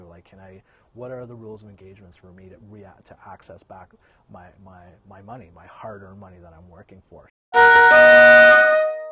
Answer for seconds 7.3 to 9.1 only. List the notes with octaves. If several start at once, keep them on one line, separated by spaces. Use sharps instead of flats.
A#4 F#5
D#5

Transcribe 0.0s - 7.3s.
Like, can I? What are the rules of engagements for me to react to access back my my my money, my hard-earned money that I'm working for?